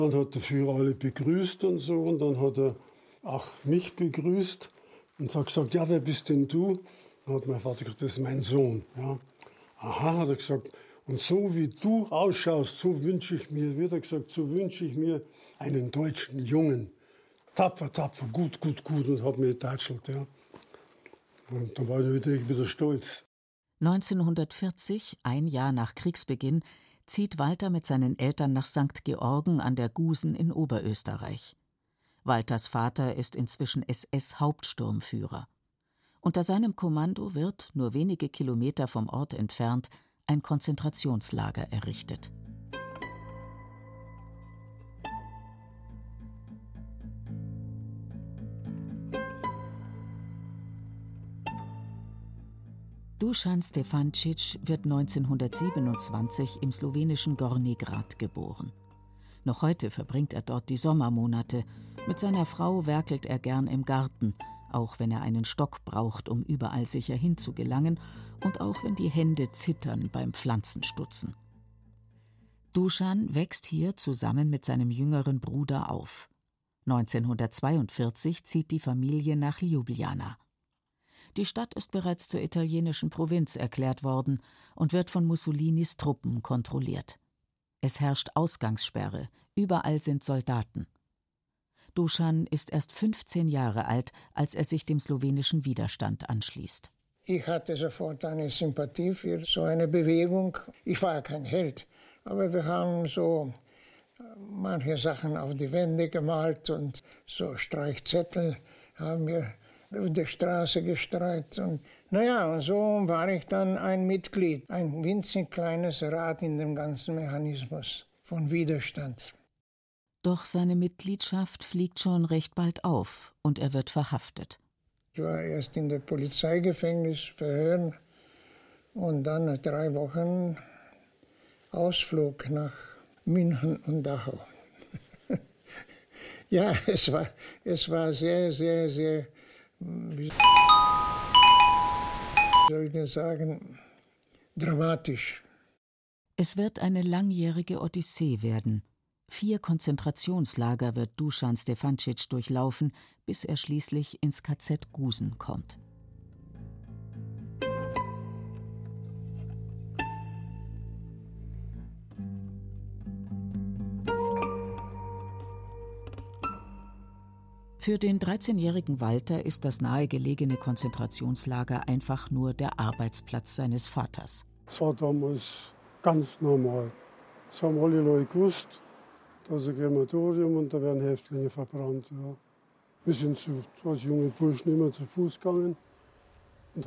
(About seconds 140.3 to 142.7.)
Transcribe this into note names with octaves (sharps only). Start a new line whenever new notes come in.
G#5
B5
G#5
D#6
B5
G#5
B5
G#5
G#5
B5